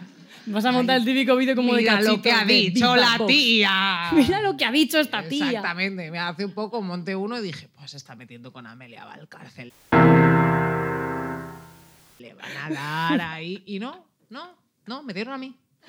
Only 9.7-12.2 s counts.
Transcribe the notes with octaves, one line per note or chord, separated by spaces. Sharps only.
E2 C3 A#3 E5